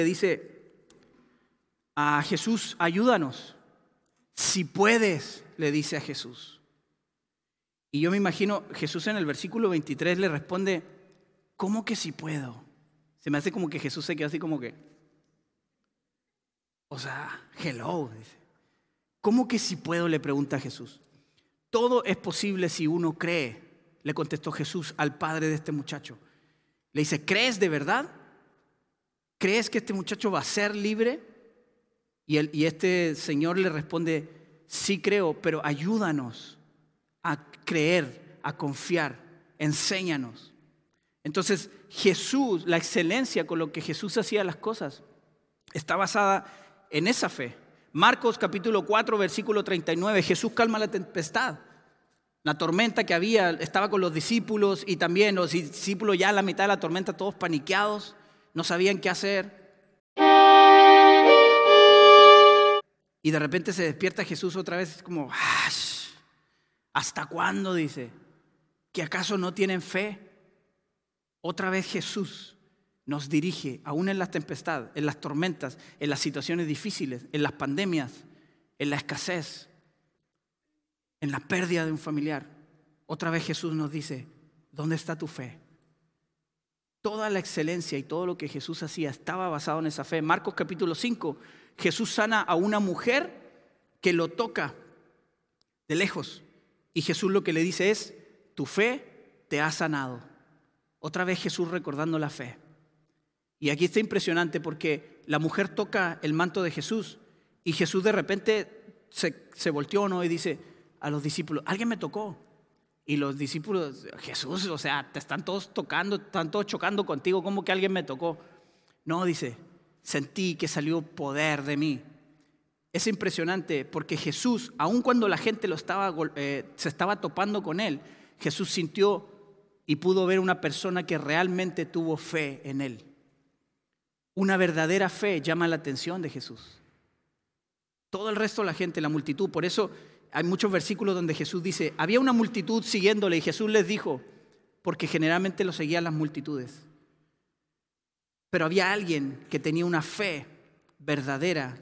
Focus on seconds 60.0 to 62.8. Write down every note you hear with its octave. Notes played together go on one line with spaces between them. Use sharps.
D#4 G4
A#4 D5
G#4 D5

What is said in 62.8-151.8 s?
Y de repente se despierta Jesús otra vez, es como, ¿hasta cuándo? Dice, ¿que acaso no tienen fe? Otra vez Jesús nos dirige, aún en las tempestades, en las tormentas, en las situaciones difíciles, en las pandemias, en la escasez, en la pérdida de un familiar. Otra vez Jesús nos dice, ¿dónde está tu fe? Toda la excelencia y todo lo que Jesús hacía estaba basado en esa fe. Marcos capítulo 5, Jesús sana a una mujer que lo toca de lejos. Y Jesús lo que le dice es, tu fe te ha sanado. Otra vez Jesús recordando la fe. Y aquí está impresionante porque la mujer toca el manto de Jesús y Jesús de repente se, se volteó ¿no? y dice a los discípulos, alguien me tocó. Y los discípulos, Jesús, o sea, te están todos tocando, están todos chocando contigo, ¿cómo que alguien me tocó? No, dice, sentí que salió poder de mí. Es impresionante porque Jesús, aun cuando la gente lo estaba, eh, se estaba topando con él, Jesús sintió y pudo ver una persona que realmente tuvo fe en él. Una verdadera fe llama la atención de Jesús. Todo el resto de la gente, la multitud, por eso hay muchos versículos donde Jesús dice, había una multitud siguiéndole y Jesús les dijo, porque generalmente lo seguían las multitudes. Pero había alguien que tenía una fe verdadera